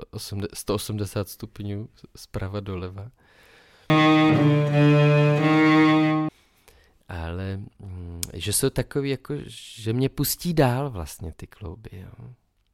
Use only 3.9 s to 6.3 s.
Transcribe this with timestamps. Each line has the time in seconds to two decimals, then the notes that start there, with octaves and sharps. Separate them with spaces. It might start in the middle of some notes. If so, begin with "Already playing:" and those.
Already playing: D#3
4.36 D3
4.71 D3
5.41 D#3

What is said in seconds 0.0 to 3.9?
180 stupňů zprava doleva.